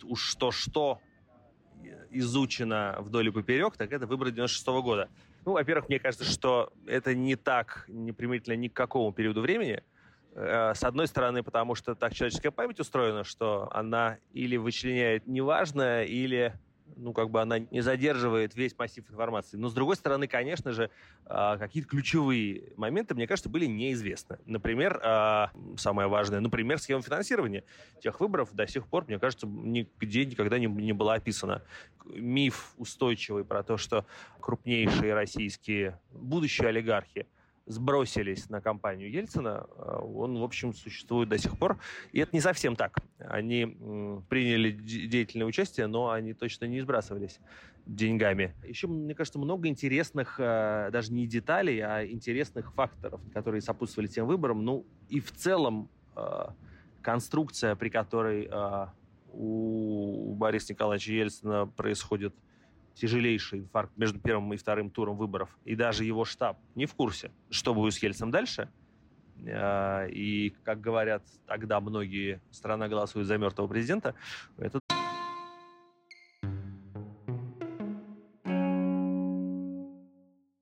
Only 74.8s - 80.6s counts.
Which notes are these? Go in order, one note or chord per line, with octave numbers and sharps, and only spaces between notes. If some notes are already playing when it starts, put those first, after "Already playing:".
F4
C7
G2
G#2
B2
E4
G#3
F#2 F#3 C#4